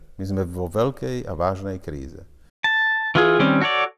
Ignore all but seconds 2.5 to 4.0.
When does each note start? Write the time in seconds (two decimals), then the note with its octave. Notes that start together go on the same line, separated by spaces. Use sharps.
2.64 A5
3.15 E3 F4 G#4
3.39 D#3 G3 C4 C#4
3.61 F#4 A4 C#5 D5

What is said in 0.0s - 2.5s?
My sme vo veľkej a vážnej kríze.